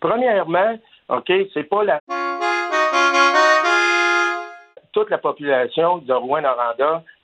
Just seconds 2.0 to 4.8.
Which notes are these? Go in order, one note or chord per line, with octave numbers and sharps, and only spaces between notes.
C#4 F4
F4 G#4
D#4 F#4
C#4 F4
C#4 F4
D#4 F#4
F4 G#4